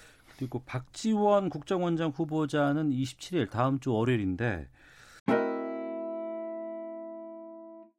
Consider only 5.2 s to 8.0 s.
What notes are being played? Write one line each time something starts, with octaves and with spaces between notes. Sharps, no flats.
A3 C4 E4 F#4 A#4 D#5